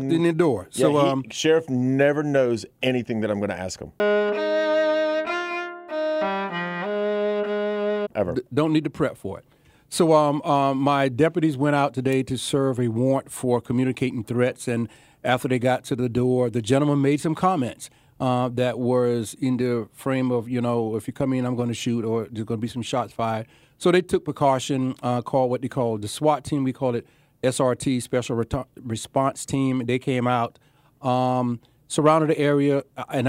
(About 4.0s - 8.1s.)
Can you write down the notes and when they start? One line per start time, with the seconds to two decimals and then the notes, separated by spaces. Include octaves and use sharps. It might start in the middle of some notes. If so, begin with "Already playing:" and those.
Already playing: G#3
4.35 D#4
5.28 F4
5.90 D#4
6.22 G3
6.52 F3
6.83 G#3
7.46 G#3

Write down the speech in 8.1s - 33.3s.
ever. D- don't need to prep for it. So um, um, my deputies went out today to serve a warrant for communicating threats, and after they got to the door, the gentleman made some comments. Uh, that was in the frame of, you know, if you come in, I'm going to shoot, or there's going to be some shots fired. So they took precaution, uh, called what they call the SWAT team. We call it SRT, Special Ret- Response Team. They came out, um, surrounded the area, uh, and